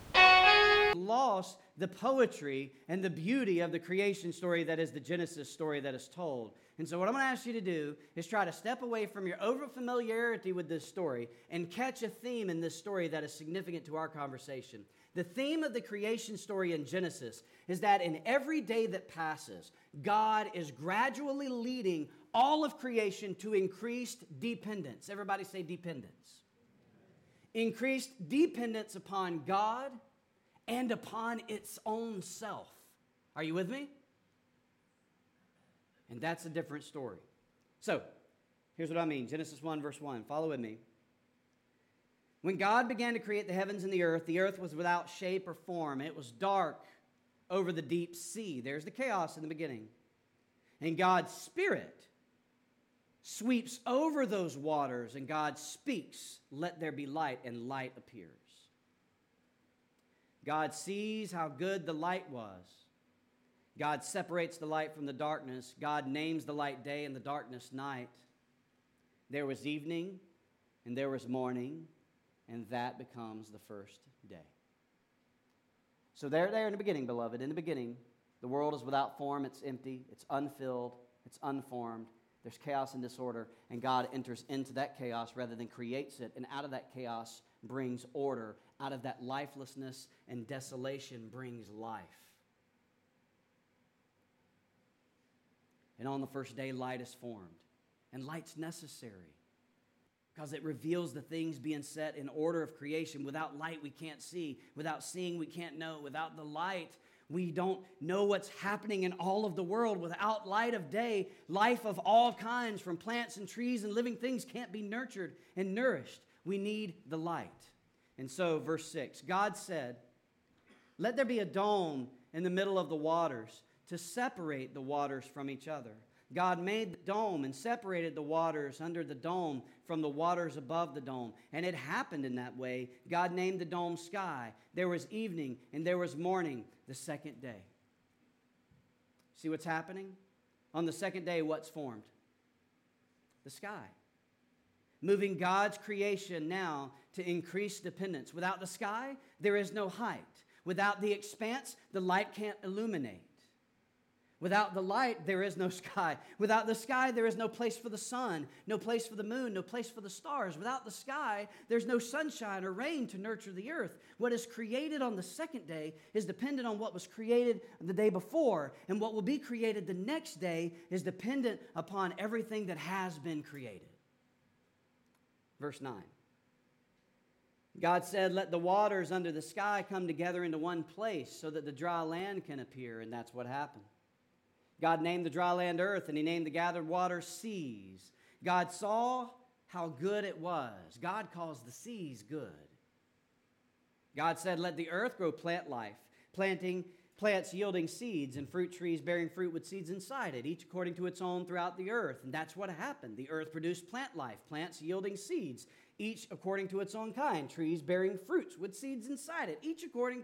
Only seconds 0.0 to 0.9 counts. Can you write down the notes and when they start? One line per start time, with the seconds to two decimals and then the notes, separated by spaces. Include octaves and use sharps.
0.14 F#4
0.45 G#4